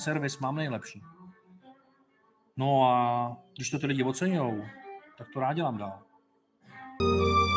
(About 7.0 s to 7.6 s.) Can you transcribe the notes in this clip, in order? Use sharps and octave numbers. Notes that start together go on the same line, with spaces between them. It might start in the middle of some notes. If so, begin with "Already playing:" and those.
Already playing: F2 C3 G3 A#3 D#6
D6